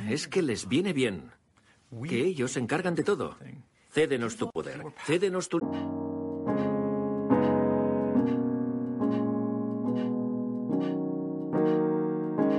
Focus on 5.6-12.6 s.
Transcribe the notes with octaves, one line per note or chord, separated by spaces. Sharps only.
F#2 D#3 A#3 C#4
F2 C#3 G#3 C#4
F#2 C#3 G#3 B3 D#4
B2 A#3 C#4
A#2 G#3 C#4
B2 G#3 B3
D#3 F#3 C#4
D#3 F#3 A#3 D#4
D#3 G#3 C#4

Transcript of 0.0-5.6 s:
es que les viene bien, que ellos se encargan de todo. Cédenos tu poder, cédenos tu